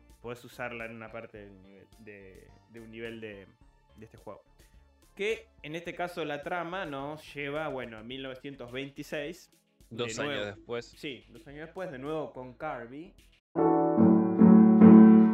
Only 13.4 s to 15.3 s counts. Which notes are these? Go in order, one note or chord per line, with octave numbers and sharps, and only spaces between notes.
E3 D4 F#4 A4
A2 F#3 A3
A2 F#3 A3
A2 F#3 A3